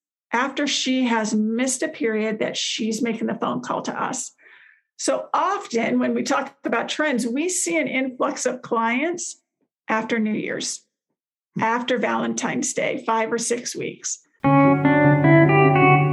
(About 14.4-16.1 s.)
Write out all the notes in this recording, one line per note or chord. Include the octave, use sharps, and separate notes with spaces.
D3 C#4
F#3
C#4 D4
D3
D3 E4
F#3
G4
C#4
F#4
D3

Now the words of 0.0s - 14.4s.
after she has missed a period that she's making the phone call to us. So often when we talk about trends, we see an influx of clients after New Year's, after Valentine's Day, five or six weeks,